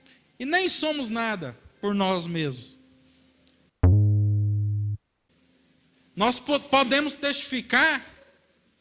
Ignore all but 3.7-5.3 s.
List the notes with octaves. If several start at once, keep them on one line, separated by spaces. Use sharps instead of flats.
F#2
G#2